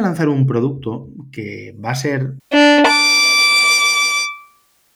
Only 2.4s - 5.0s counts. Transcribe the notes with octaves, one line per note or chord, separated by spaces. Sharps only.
D4
D6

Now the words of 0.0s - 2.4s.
a lanzar un producto que va a ser